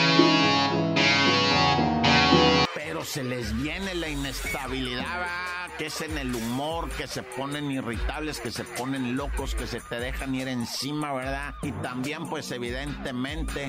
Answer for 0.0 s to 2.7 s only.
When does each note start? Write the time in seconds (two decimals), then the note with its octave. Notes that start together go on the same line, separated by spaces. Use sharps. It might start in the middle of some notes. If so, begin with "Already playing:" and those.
Already playing: C#3 E3
0.15 G#3 D#4
0.42 G#2
0.70 E3 G#3 C#4 E4
0.97 G#2 C#3
1.24 F#3 B3
1.51 E2
1.78 D#3 A#3
2.04 E2 C#3
2.31 D#3 F#3 B3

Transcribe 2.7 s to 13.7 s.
pero se les viene la inestabilidad, que es en el humor, que se ponen irritables, que se ponen locos, que se te dejan ir encima, ¿verdad? Y también, pues evidentemente,